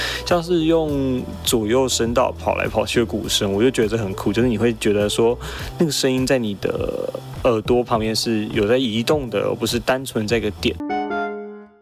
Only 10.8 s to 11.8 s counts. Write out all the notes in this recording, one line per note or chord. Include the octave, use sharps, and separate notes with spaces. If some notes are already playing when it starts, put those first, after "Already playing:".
Already playing: D4
G#3 F#5
G#3 F5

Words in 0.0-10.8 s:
像是用左右声道跑来跑去的鼓声，我就觉得这很酷，就。你会觉得说，那个声音在你的耳朵旁边是有在移动的，而不是单纯在一个点。